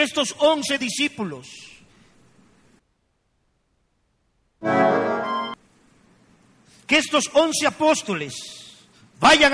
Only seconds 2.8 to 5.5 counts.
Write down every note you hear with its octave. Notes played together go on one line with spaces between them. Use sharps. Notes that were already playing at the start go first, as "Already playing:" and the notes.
A2 C#3 F#3 A3 E4
G#3 A#3
A#3
C6